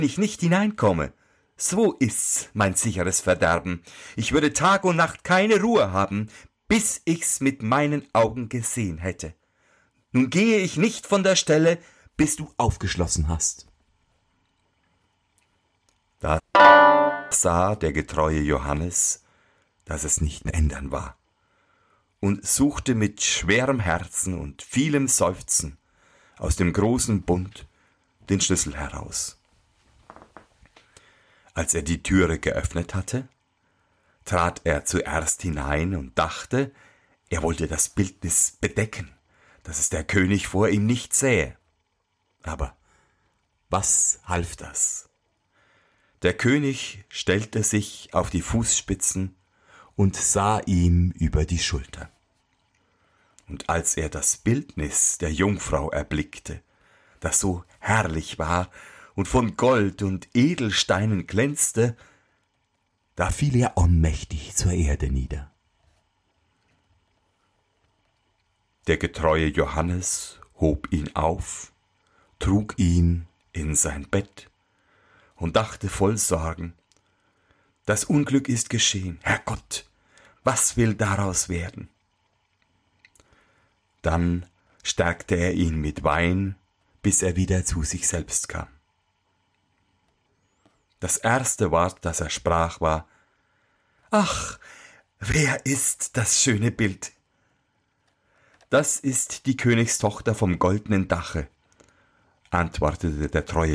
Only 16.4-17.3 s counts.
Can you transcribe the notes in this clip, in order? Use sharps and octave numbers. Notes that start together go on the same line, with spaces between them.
C#3 G3 D4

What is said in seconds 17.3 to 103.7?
sah der getreue Johannes, dass es nicht mehr ändern war, und suchte mit schwerem Herzen und vielem Seufzen aus dem großen Bund den Schlüssel heraus. Als er die Türe geöffnet hatte, trat er zuerst hinein und dachte, er wollte das Bildnis bedecken, dass es der König vor ihm nicht sähe. Aber was half das? Der König stellte sich auf die Fußspitzen und sah ihm über die Schulter. Und als er das Bildnis der Jungfrau erblickte, das so herrlich war und von Gold und Edelsteinen glänzte, da fiel er ohnmächtig zur Erde nieder. Der getreue Johannes hob ihn auf, trug ihn in sein Bett und dachte voll Sorgen, das Unglück ist geschehen, Herrgott, was will daraus werden? Dann stärkte er ihn mit Wein, bis er wieder zu sich selbst kam. Das erste Wort, das er sprach, war Ach, wer ist das schöne Bild? Das ist die Königstochter vom goldenen Dache, antwortete der treue